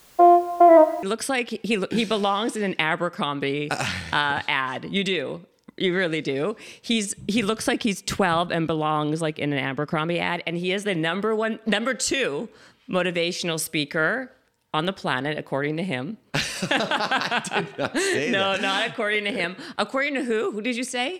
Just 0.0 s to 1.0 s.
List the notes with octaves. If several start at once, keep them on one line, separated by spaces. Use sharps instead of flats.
F4
F4
E4
D#4